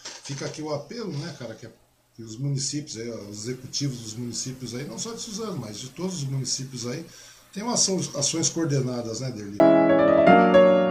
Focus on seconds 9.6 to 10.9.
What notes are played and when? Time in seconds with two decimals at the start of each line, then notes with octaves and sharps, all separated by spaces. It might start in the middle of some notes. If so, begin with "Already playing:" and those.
Already playing: E3 G#3 C#4 E4 E5
9.89 C#5
9.99 D5
10.08 D#5
10.17 E5
10.27 F#3 A#3 D4 F5
10.54 C#5